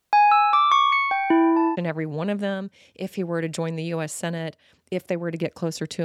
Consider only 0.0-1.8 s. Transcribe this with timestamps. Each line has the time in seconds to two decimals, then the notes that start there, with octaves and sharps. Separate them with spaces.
0.13 G#5
0.32 E6
0.53 D6
0.72 C#6
0.92 C#7
1.11 G5
1.30 E4
1.56 A5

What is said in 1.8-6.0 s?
and every one of them. If he were to join the U.S. Senate, if they were to get closer to